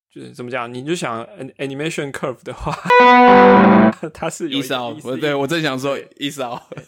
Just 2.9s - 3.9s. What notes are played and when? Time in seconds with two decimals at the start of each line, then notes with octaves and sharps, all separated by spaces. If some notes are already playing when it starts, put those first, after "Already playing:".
Already playing: B4
3.00 B3
3.28 G3
3.56 A2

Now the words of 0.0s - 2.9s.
就是怎么讲？你就想 an- animation curve 的话，